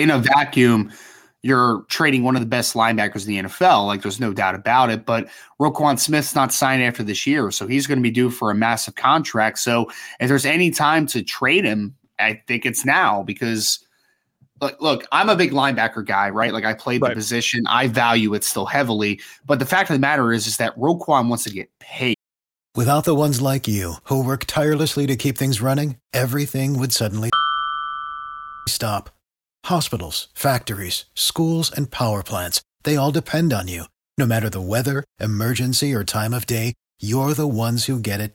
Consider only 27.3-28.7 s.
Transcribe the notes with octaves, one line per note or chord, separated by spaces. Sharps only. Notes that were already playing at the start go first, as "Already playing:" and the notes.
D6 E6 F#6 G7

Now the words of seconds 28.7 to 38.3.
stop. Hospitals, factories, schools, and power plants, they all depend on you. No matter the weather, emergency, or time of day, you're the ones who get it